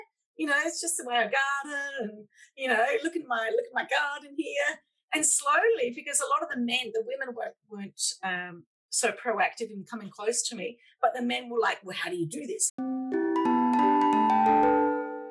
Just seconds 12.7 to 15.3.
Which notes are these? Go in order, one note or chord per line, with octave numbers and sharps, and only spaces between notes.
C4
E4 G4
B5
B3 A5
A5
D4 G4 B5
B5
A3 A5
G5
D4 A4 A5
B4